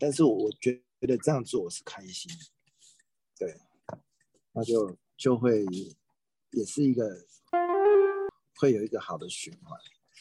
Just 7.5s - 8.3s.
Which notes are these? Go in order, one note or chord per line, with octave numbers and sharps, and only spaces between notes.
F4
F4
G4
G#4
G4